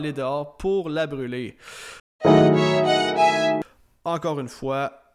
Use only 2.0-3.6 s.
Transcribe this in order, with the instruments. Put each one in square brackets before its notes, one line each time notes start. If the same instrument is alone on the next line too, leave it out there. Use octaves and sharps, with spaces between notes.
[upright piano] D#3 F#3 A3 E4 G#4 [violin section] D#5 F#5
[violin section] C#5 E5
D#5 F#5
E5 G#5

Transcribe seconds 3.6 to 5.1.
Encore une fois,